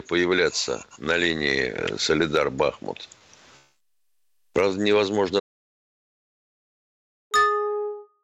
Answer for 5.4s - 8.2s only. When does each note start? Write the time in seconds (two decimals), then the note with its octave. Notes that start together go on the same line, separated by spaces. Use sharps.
7.34 G#4 D#6 A6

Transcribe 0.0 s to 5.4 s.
появляться на линии э, Солидар-Бахмут. Правда, невозможно